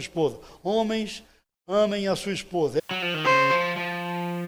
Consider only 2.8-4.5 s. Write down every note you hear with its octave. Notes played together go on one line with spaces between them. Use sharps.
F#3
F3
D#3
C#3 C5
F3
F3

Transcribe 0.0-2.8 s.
esposa. Homens, amem a sua esposa.